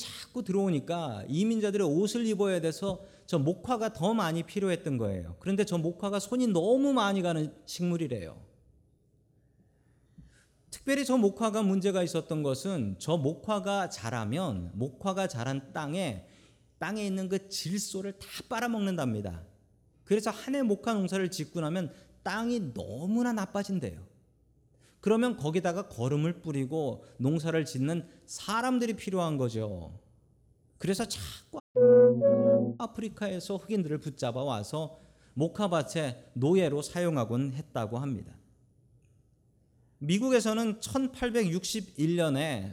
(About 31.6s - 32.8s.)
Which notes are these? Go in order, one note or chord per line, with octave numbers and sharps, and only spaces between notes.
B2 A#3 B4
A#2 G#3 B3 C#5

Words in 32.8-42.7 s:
아프리카에서 흑인들을 붙잡아 와서 목화밭에 노예로 사용하곤 했다고 합니다. 미국에서는 1861년에